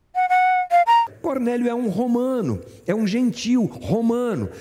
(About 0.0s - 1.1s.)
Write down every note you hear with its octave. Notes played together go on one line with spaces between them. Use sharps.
F#5
F#5
F5
A#5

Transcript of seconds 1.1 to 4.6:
Cornélio é um romano, é um gentil romano.